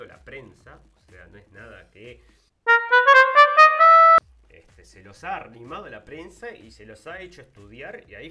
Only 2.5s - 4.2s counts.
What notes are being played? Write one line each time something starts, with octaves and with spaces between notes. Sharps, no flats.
A#4
B4
C#5
C5
D5
D#5
E5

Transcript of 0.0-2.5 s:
la prensa, o sea, no es nada que